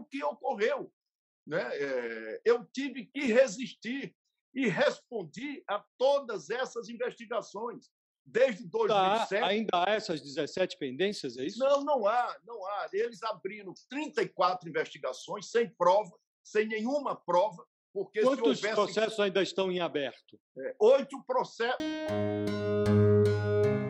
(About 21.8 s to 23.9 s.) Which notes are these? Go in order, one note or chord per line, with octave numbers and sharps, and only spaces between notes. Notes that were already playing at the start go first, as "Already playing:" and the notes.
Already playing: D#4
G#2
G#3
G#2
G#3
C3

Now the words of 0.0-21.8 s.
que ocorreu né, é, eu tive que resistir e respondi a todas essas investigações. Desde 2007. Tá, ainda há essas 17 pendências, é isso? Não, não há, não há. Eles abriram 34 investigações sem prova, sem nenhuma prova, porque Quantos houvesse... processos ainda estão em aberto? É, oito, processos,